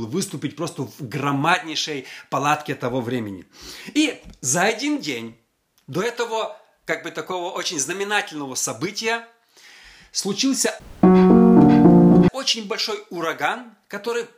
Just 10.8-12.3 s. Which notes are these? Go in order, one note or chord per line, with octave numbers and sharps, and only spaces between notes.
F#3
A#3
D3
F3
F#3